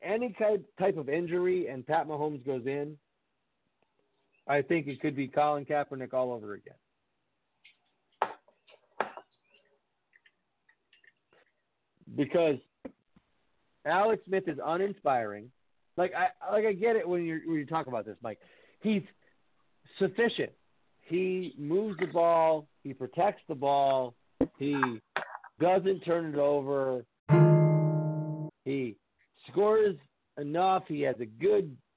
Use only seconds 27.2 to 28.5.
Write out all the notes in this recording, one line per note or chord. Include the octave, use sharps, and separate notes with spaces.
D3 D#3 G#3 F4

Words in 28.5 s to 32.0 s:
He scores enough. He has a good,